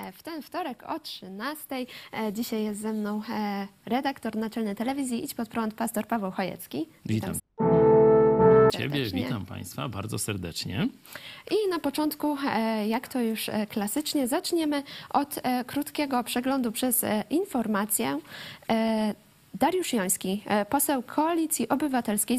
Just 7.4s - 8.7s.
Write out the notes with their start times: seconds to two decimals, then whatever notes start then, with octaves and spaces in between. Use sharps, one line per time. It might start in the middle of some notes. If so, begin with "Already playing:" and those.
7.60 D2 C3 E3 A4
8.39 C2 C3 G3 A4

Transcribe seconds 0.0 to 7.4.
w ten wtorek o 13. E, Dzisiaj jest ze mną e, redaktor naczelny telewizji Idź pod prąd, pastor Paweł Chojecki. Witam